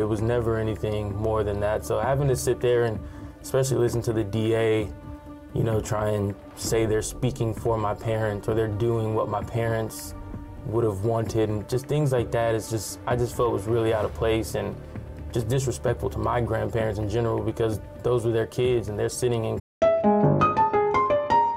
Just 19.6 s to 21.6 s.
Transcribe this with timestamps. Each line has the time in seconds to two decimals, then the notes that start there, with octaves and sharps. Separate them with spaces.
19.82 E5
20.04 G#3
20.23 G1
20.41 D#6
20.57 A5
20.73 G#4
20.94 C6
21.10 D5
21.30 A#5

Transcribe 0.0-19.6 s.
it was never anything more than that. So having to sit there and especially listen to the DA, you know, try and say they're speaking for my parents or they're doing what my parents would have wanted and just things like that is just I just felt was really out of place and just disrespectful to my grandparents in general because those were their kids and they're sitting in